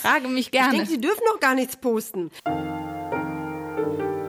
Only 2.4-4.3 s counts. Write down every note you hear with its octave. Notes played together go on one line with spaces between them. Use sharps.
F2 D#3 F5
F2 D#3 A#4
G2 D#3 A4
G4